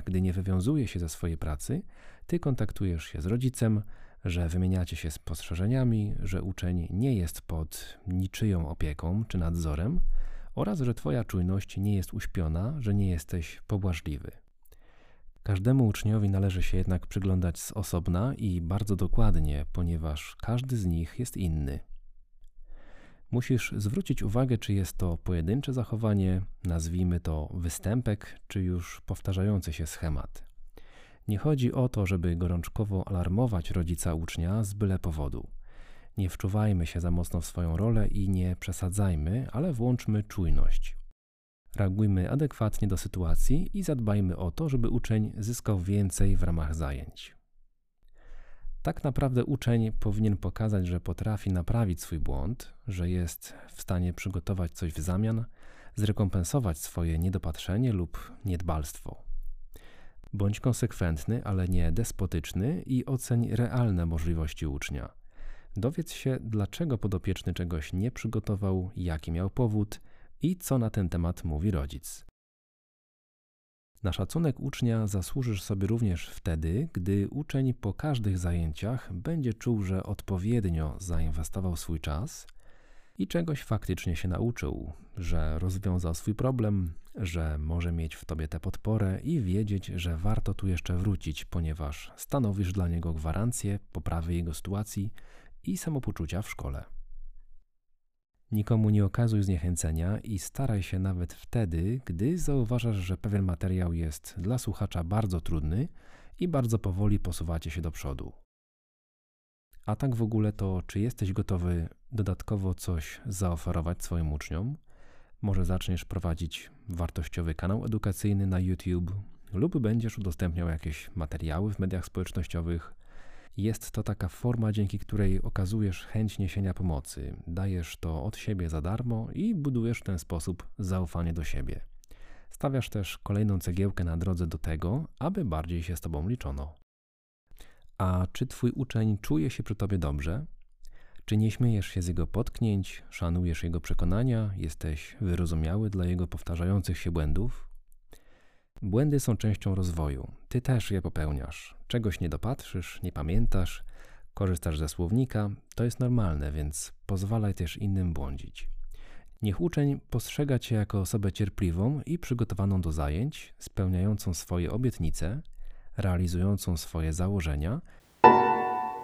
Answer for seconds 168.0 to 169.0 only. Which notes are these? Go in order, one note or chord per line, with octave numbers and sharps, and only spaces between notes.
F#4 A#4 A5 B5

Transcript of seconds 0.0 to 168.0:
gdy nie wywiązuje się ze swojej pracy, ty kontaktujesz się z rodzicem, że wymieniacie się spostrzeżeniami, że uczeń nie jest pod niczyją opieką czy nadzorem oraz że twoja czujność nie jest uśpiona, że nie jesteś pobłażliwy. Każdemu uczniowi należy się jednak przyglądać z osobna i bardzo dokładnie, ponieważ każdy z nich jest inny. Musisz zwrócić uwagę, czy jest to pojedyncze zachowanie, nazwijmy to występek, czy już powtarzający się schemat. Nie chodzi o to, żeby gorączkowo alarmować rodzica ucznia z byle powodu. Nie wczuwajmy się za mocno w swoją rolę i nie przesadzajmy, ale włączmy czujność. Reagujmy adekwatnie do sytuacji i zadbajmy o to, żeby uczeń zyskał więcej w ramach zajęć. Tak naprawdę uczeń powinien pokazać, że potrafi naprawić swój błąd, że jest w stanie przygotować coś w zamian, zrekompensować swoje niedopatrzenie lub niedbalstwo. Bądź konsekwentny, ale nie despotyczny i oceń realne możliwości ucznia. Dowiedz się, dlaczego podopieczny czegoś nie przygotował, jaki miał powód i co na ten temat mówi rodzic. Na szacunek ucznia zasłużysz sobie również wtedy, gdy uczeń po każdych zajęciach będzie czuł, że odpowiednio zainwestował swój czas i czegoś faktycznie się nauczył, że rozwiązał swój problem, że może mieć w tobie tę podporę i wiedzieć, że warto tu jeszcze wrócić, ponieważ stanowisz dla niego gwarancję poprawy jego sytuacji i samopoczucia w szkole. Nikomu nie okazuj zniechęcenia i staraj się nawet wtedy, gdy zauważasz, że pewien materiał jest dla słuchacza bardzo trudny i bardzo powoli posuwacie się do przodu. A tak w ogóle to, czy jesteś gotowy dodatkowo coś zaoferować swoim uczniom? Może zaczniesz prowadzić wartościowy kanał edukacyjny na YouTube lub będziesz udostępniał jakieś materiały w mediach społecznościowych, jest to taka forma, dzięki której okazujesz chęć niesienia pomocy, dajesz to od siebie za darmo i budujesz w ten sposób zaufanie do siebie. Stawiasz też kolejną cegiełkę na drodze do tego, aby bardziej się z Tobą liczono. A czy Twój uczeń czuje się przy Tobie dobrze? Czy nie śmiejesz się z jego potknięć, szanujesz jego przekonania, jesteś wyrozumiały dla jego powtarzających się błędów? Błędy są częścią rozwoju. Ty też je popełniasz. Czegoś nie dopatrzysz, nie pamiętasz, korzystasz ze słownika. To jest normalne, więc pozwalaj też innym błądzić. Niech uczeń postrzega cię jako osobę cierpliwą i przygotowaną do zajęć, spełniającą swoje obietnice, realizującą swoje założenia